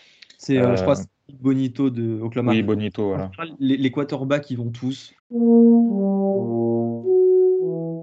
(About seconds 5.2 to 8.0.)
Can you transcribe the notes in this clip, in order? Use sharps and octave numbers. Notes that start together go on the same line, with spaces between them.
A#3
G3
A#2
F#4
E3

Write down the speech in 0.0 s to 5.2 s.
C'est, euh, je crois, Bonito de Oklahoma. Oui, Bonito, voilà. Les, quarterbacks, ils vont tous.